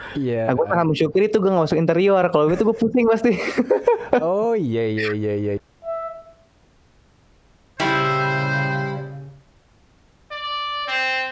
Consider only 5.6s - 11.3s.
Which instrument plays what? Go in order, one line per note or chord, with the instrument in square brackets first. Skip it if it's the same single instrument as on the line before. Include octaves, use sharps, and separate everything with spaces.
[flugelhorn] E5
[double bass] A#2 C#3 [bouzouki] G3 [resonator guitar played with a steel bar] E4 [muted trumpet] C5
[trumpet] D5
C4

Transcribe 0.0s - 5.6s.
Iya. Nah, gue sangat bersyukur itu gue gak masuk interior. Kalau gitu gue pusing pasti. Oh iya iya iya iya.